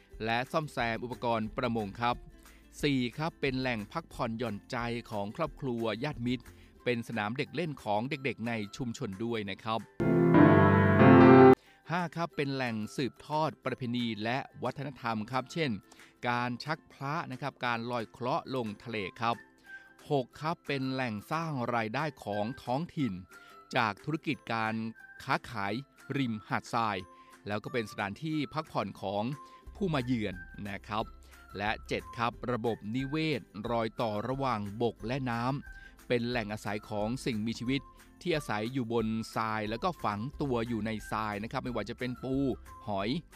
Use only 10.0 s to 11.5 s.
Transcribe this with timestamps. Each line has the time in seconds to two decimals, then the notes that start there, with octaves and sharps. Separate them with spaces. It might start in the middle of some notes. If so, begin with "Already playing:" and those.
Already playing: C3 E3 A3 F4
10.34 G2 D3 A3 E4
10.99 C3 F3 A3 F4
11.20 G4